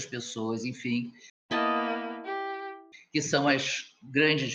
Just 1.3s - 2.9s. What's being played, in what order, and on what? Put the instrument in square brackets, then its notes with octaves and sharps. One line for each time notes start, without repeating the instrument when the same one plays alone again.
[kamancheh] A#3 B3 [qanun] E4 D#5 A5
[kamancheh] G4